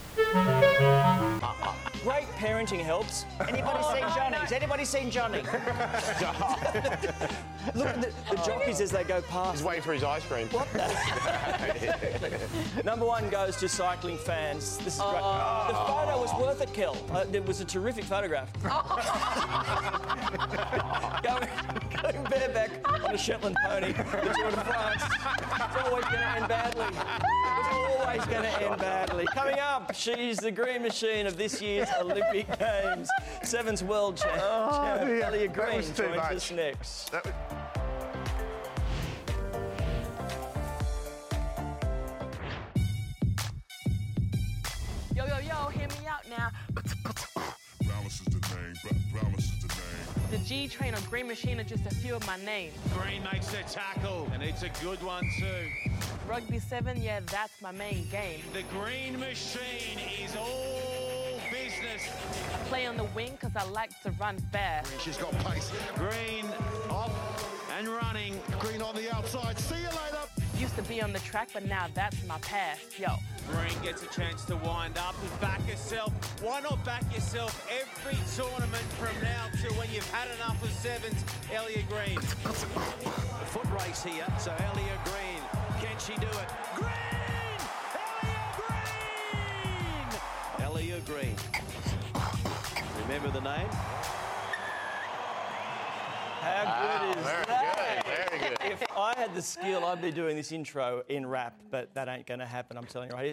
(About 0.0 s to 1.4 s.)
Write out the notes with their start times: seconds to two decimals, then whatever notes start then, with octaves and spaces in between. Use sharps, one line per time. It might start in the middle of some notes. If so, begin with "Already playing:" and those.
0.18 A4
0.34 F#3
0.46 C3
0.62 C#5
0.79 C#3
1.03 F#3
1.19 A2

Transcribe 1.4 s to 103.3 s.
Great parenting helps. Anybody seen Johnny? Has anybody seen Johnny? Look at the, the jockeys as they go past. He's waiting for his ice cream. What the? Number one goes to cycling fans. This is great. The photo was worth it, Kel. Uh, it was a terrific photograph. going, going bareback on a Shetland pony, the Tour de France. It's always going to end badly. It's always going to end badly. Coming up, she's the green machine of this year's Olympic Games. Sevens world champ, champ dear. Ellia Green joins much. us next. The G Train or Green Machine are just a few of my names. Green makes the tackle, and it's a good one too. Rugby 7, yeah, that's my main game. The Green Machine is all business. I play on the wing because I like to run fast. She's got pace. Green off and running. Green on the outside. See you later. Used to be on the track, but now that's my past. Yo, Green gets a chance to wind up and back herself. Why not back yourself every tournament from now to when you've had enough of sevens? Ellia Green. A foot race here, so Ellia Green. Can she do it? Green! Ellia Green! Ellia Green. Remember the name? How good is very that? good, very good. If I had the skill, I'd be doing this intro in rap, but that ain't going to happen, I'm telling you right here.